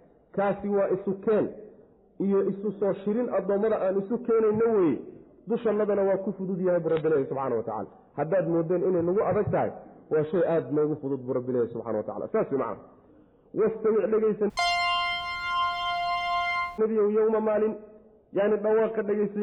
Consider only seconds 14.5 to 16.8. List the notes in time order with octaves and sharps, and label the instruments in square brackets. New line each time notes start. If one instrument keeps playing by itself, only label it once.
[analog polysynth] F5 C6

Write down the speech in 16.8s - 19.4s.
nebiyow yowma maalin yani dhawaaqa dhegaysta